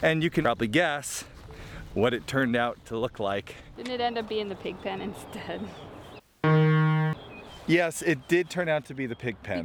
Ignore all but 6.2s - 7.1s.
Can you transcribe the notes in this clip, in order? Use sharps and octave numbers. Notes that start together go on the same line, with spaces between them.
D#3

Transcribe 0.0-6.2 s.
And you can probably guess what it turned out to look like. Didn't it end up being the pig pen instead?